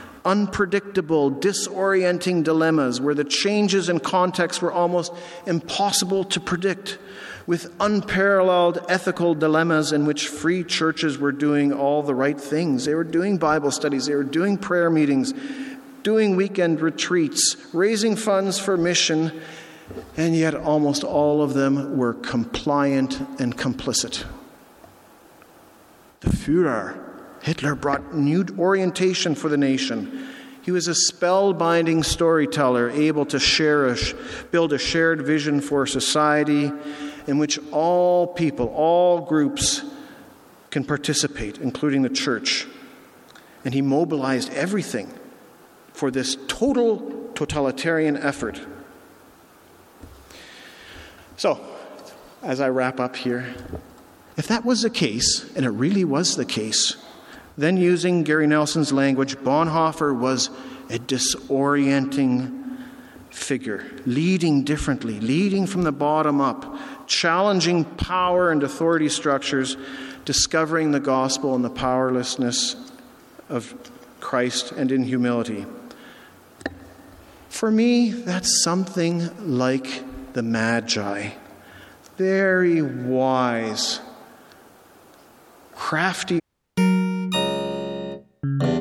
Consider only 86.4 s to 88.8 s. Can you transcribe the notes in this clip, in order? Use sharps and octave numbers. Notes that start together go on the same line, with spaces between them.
F#3 A#4
C#2 A#5 D#6
C#3
E2 G2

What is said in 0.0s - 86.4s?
unpredictable, disorienting dilemmas where the changes in context were almost impossible to predict, with unparalleled ethical dilemmas in which free churches were doing all the right things. They were doing Bible studies, they were doing prayer meetings, doing weekend retreats, raising funds for mission, and yet almost all of them were compliant and complicit. The Führer Hitler brought new orientation for the nation. He was a spellbinding storyteller, able to share a, build a shared vision for a society in which all people, all groups can participate, including the church. And he mobilized everything for this total totalitarian effort. So, as I wrap up here, if that was the case, and it really was the case, then, using Gary Nelson's language, Bonhoeffer was a disorienting figure, leading differently, leading from the bottom up, challenging power and authority structures, discovering the gospel and the powerlessness of Christ and in humility. For me, that's something like the Magi. Very wise crafty